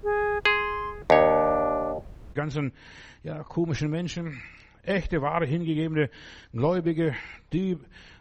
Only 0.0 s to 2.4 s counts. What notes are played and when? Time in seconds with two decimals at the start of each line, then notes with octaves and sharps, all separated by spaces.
0.04 G#4
0.45 G#4 C6
1.10 D#2 D4 C#5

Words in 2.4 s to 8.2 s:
ganzen, ja, komischen Menschen. Echte, wahre, hingegebene Gläubige, die